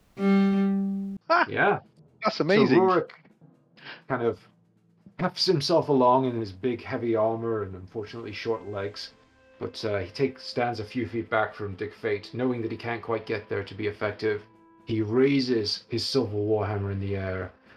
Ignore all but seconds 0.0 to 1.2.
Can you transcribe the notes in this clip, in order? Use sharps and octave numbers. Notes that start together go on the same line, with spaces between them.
G3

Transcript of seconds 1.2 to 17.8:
Yeah. that's amazing. So amazing. Rurik kind of paths himself along in his big, heavy armor and unfortunately short legs. But uh, he takes stands a few feet back from Dick Fate, knowing that he can't quite get there to be effective. He raises his silver warhammer in the air,